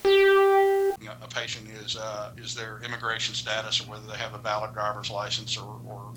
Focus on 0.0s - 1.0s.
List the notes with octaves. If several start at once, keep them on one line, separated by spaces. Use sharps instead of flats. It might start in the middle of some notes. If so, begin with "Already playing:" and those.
G4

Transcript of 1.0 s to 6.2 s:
a patient is uh, is their immigration status or whether they have a valid driver's license or, or